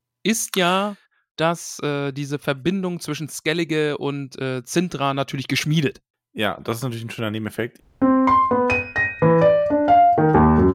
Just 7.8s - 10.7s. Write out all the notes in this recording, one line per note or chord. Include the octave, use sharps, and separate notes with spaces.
C4
C6
B3
D#7
A#6
E3
D5
D4
F5
D#3
D#2
F#2